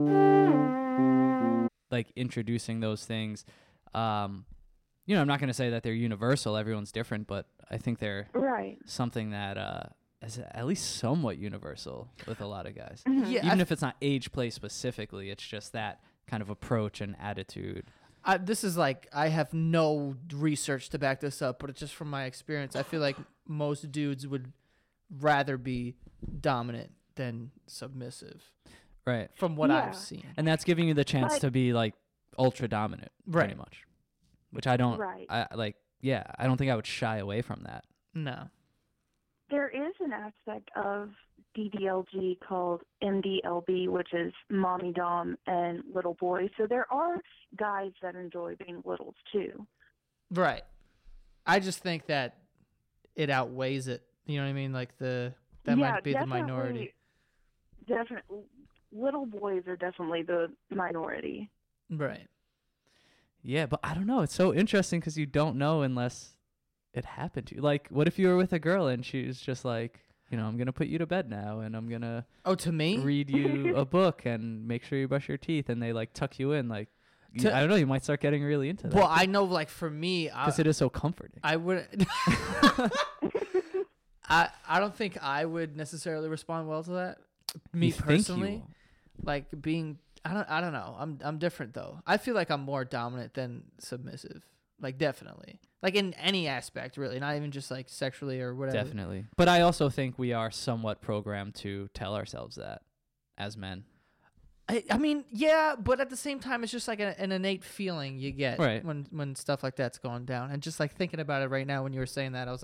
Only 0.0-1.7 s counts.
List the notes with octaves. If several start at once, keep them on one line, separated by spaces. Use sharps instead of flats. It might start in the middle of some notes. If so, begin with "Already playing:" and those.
Already playing: D3
G4
C4
C3
A#2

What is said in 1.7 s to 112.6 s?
like introducing those things, um, you know, I'm not going to say that they're universal. Everyone's different, but I think they're Right. something that uh, is at least somewhat universal with a lot of guys. Yeah, Even I- if it's not age play specifically, it's just that kind of approach and attitude. I, this is like I have no research to back this up, but it's just from my experience. I feel like most dudes would rather be dominant than submissive, Right. from what Yeah. I've seen. And that's giving you the chance But- to be like ultra dominant, right. pretty much. Which I don't, Right. I like, yeah, I don't think I would shy away from that. No, There is an aspect of DDLG called MDLB, which is mommy dom and little boy. So there are guys that enjoy being littles too. right. I just think that it outweighs it. You know what I mean? Like the that yeah, might be the minority. Definitely, little boys are definitely the minority. Right. Yeah, but I don't know. It's so interesting because you don't know unless it happened to you. Like, what if you were with a girl and she was just like, you know, I'm gonna put you to bed now, and I'm gonna Oh, to me? read you a book and make sure you brush your teeth, and they like tuck you in. Like, you- I don't know. You might start getting really into that well, I know. Like for me, uh, because it is so comforting. I would. I I don't think I would necessarily respond well to that. Me You personally, like being I don't I don't know. I'm I'm different though. I feel like I'm more dominant than submissive. Like definitely. Like in any aspect really, not even just like sexually or whatever. Definitely. But I also think we are somewhat programmed to tell ourselves that as men. I, I mean, yeah, but at the same time, it's just like a, an innate feeling you get Right. when when stuff like that's going down. And just like thinking about it right now, when you were saying that, I was